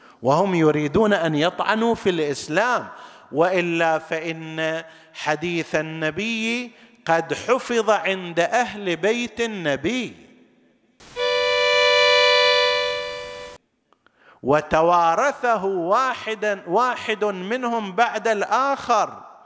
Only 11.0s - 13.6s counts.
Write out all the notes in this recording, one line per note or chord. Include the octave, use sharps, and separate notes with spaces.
B4 D5